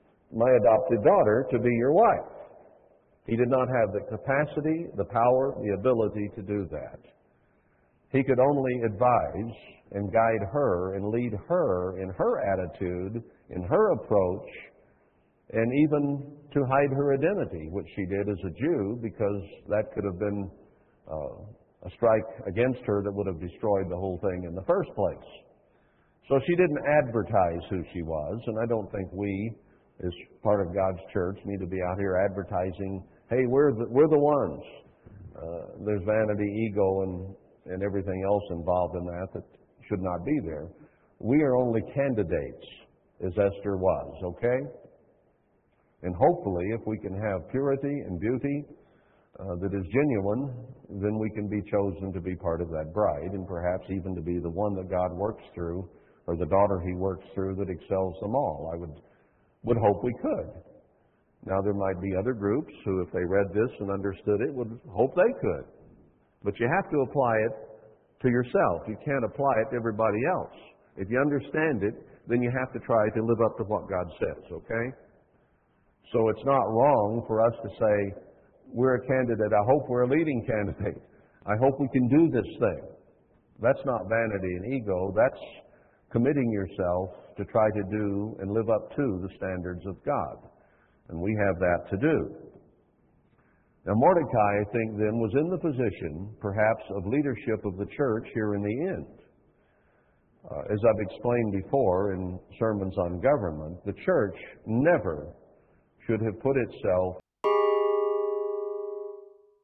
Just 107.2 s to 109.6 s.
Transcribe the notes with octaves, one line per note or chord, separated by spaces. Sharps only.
G4 G#4 D#5 B5 C#6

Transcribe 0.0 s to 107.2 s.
my adopted daughter to be your wife. He did not have the capacity, the power, the ability to do that. He could only advise and guide her and lead her in her attitude, in her approach, and even to hide her identity, which she did as a Jew, because that could have been uh, a strike against her that would have destroyed the whole thing in the first place. So she didn't advertise who she was, and I don't think we, as part of God's church, need to be out here advertising, hey, we're the, we're the ones. Uh, there's vanity, ego, and, and everything else involved in that that should not be there. We are only candidates, as Esther was, okay? And hopefully, if we can have purity and beauty uh, that is genuine, then we can be chosen to be part of that bride, and perhaps even to be the one that God works through, or the daughter He works through that excels them all. I would would hope we could. Now there might be other groups who, if they read this and understood it, would hope they could. But you have to apply it to yourself. You can't apply it to everybody else. If you understand it, then you have to try to live up to what God says, okay? So it's not wrong for us to say, we're a candidate. I hope we're a leading candidate. I hope we can do this thing. That's not vanity and ego. That's committing yourself to try to do and live up to the standards of God. And we have that to do. Now, Mordecai, I think, then, was in the position, perhaps, of leadership of the church here in the end. Uh, as I've explained before in sermons on government, the church never should have put itself